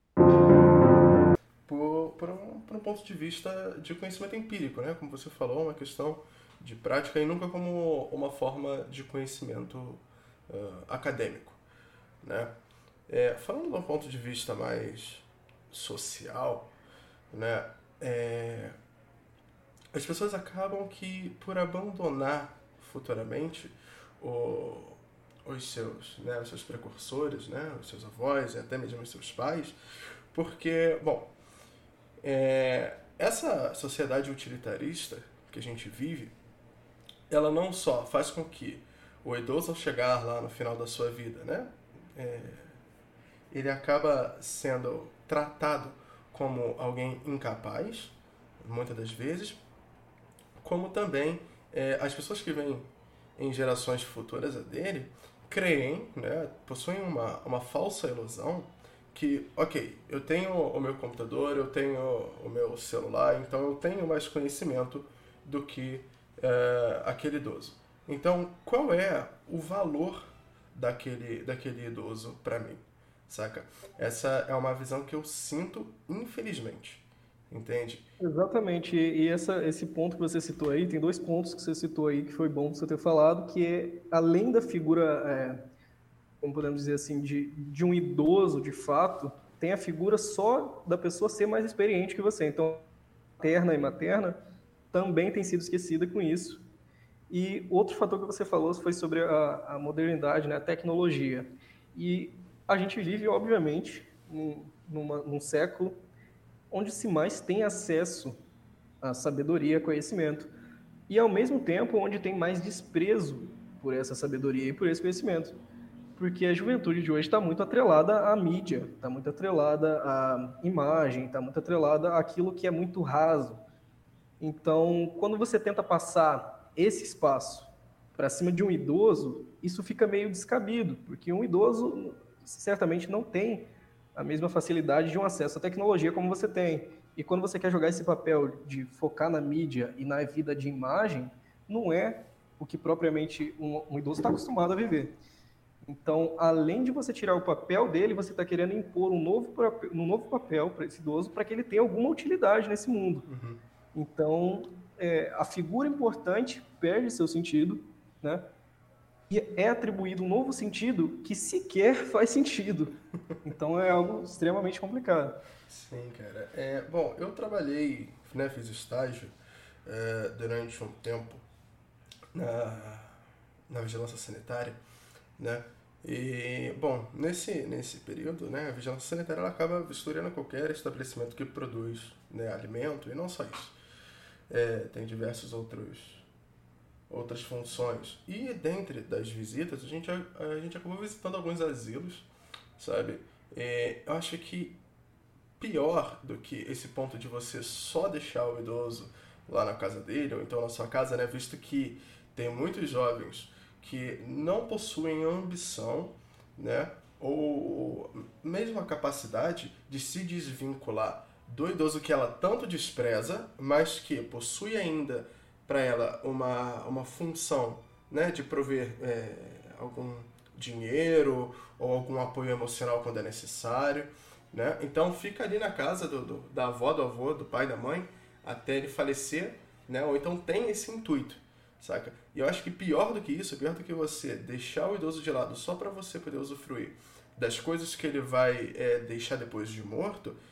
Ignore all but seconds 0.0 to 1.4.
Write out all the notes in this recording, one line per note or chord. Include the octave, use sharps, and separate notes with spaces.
F2 D3 F3
F2 D3 F3
F2 D3 F3
D3 F3